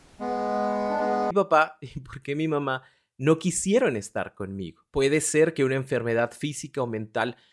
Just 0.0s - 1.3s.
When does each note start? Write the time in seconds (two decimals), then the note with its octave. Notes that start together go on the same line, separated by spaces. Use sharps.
0.20 G#3 B3
0.89 D4
0.98 G#3 B3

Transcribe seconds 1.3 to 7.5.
papá y por qué mi mamá no quisieron estar conmigo. Puede ser que una enfermedad física o mental